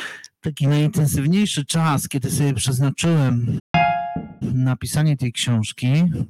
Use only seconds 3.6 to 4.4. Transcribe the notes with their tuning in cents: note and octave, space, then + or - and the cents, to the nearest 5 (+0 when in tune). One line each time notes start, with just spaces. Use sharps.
F5 +0 G#5 +0